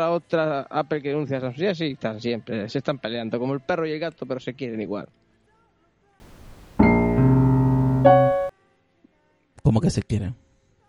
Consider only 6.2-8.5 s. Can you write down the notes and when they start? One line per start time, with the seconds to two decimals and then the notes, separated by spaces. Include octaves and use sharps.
6.79 A#1 C7
7.18 C3
8.05 C#5 F#5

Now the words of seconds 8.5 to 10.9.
Como que se quieren.